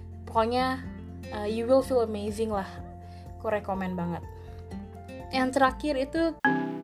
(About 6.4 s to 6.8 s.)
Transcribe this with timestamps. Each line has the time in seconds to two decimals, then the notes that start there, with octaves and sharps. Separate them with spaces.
6.45 C3 E3 G3 C4 D4